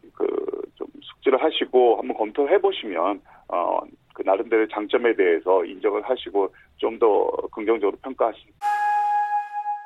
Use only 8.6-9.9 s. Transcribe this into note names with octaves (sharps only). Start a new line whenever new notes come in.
G#5